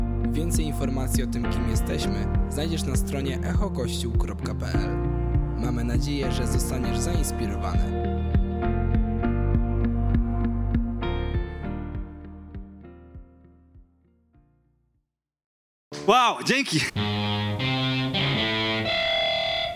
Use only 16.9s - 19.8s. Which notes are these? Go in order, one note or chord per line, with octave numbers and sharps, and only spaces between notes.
G#2
C3 C4
C#3 G3
A2 A3
E5 F5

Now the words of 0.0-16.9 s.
Więcej informacji o tym, kim jesteśmy, znajdziesz na stronie echokościół.pl. Mamy nadzieję, że zostaniesz zainspirowany. Wow, dzięki.